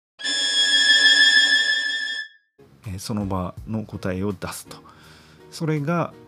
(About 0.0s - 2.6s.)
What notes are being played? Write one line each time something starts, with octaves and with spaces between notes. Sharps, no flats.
G#6 A6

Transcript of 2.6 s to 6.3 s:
えその場の答えを出すと。それが、